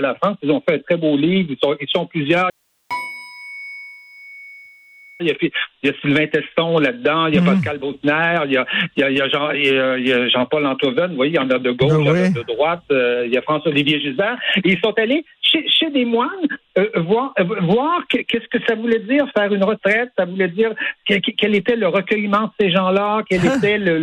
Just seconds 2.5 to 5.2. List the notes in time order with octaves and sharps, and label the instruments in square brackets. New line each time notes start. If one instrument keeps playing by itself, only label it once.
[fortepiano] B5 [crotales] C#7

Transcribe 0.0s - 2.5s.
la France. Ils ont fait un très beau livre. Ils sont ils sont plusieurs.